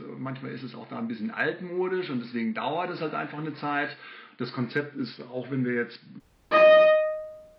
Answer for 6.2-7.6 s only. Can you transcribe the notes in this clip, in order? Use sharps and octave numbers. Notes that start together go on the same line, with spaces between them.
D#5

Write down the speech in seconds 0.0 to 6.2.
manchmal ist es auch da ein bisschen altmodisch und deswegen dauert es halt einfach eine Zeit. Das Konzept ist, auch wenn wir jetzt